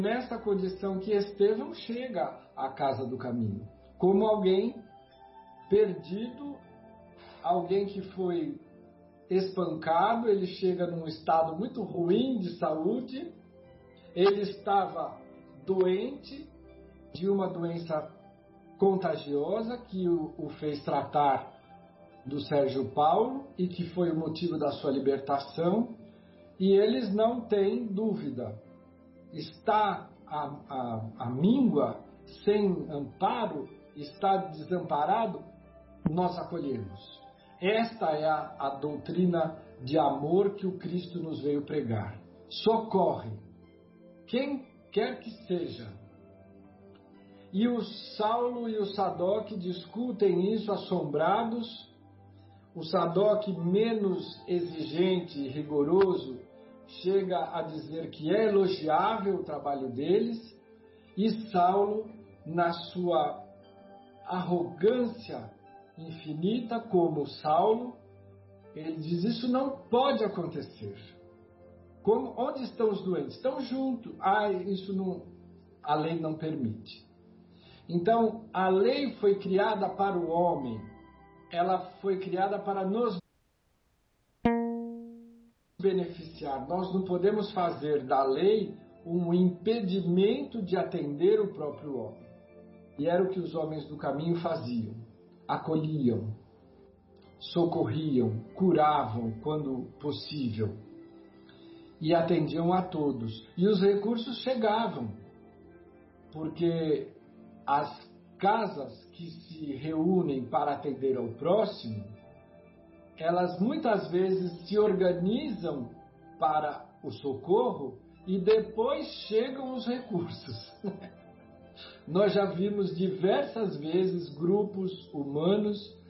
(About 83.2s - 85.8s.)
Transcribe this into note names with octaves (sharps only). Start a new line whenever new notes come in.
A#3